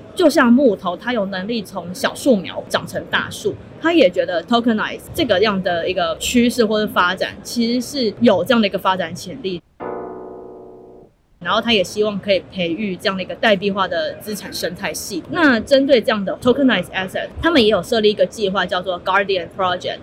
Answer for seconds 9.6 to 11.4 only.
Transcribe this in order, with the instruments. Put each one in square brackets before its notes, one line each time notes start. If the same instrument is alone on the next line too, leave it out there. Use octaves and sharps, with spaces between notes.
[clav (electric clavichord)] B1 A#2 B3 D4 F5